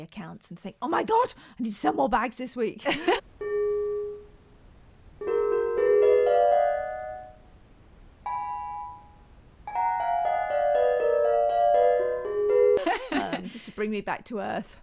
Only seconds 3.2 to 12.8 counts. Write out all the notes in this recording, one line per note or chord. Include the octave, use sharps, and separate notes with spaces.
G#4
G#4
F#4 A#4
F#4 A#4
G#4 B4
B4 D#5
D5 F5
D#5 F#5
G#5 B5
G#5
F#5 A#5
F5 G#5
D#5 F#5
F#5
D5 F5
B4 D#5
A#4 D5
D5 F5
D5 F5
B4 D#5
F#4
G#4
G#4 B4